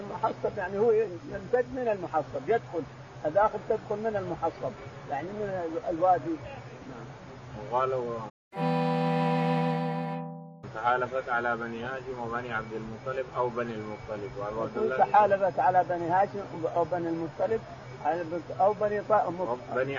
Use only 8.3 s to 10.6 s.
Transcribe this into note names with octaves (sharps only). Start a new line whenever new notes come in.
E3 G3 B3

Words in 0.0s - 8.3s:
المحصب يعني هو يمتد من المحصب يدخل. الداخل تدخل من المحصب يعني من الوادي. وقالوا